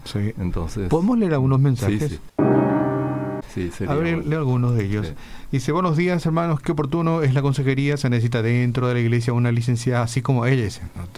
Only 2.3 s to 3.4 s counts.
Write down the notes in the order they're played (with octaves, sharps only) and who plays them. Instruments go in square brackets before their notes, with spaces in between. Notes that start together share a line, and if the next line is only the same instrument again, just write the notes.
[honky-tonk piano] D2 C3 D#3 G3 [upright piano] C#4 D#4
[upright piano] C#4 D#4
D4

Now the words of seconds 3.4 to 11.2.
Sí, sí, A ver, leo algunos de ellos. Dice, buenos días hermanos, qué oportuno es la consejería, se necesita dentro de la iglesia una licenciada así como ella.